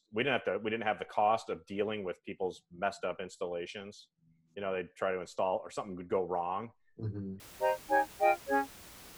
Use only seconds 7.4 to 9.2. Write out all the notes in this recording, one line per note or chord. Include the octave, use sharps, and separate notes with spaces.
G4 C5 D#5 A#5
D#4 G4 C#5 G#5
F4 G#4 D#5 G5
C#4 G#4 C#5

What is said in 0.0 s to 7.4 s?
We didn't have to. We didn't have the cost of dealing with people's messed up installations. You know, they'd try to install or something would go wrong, Mhm.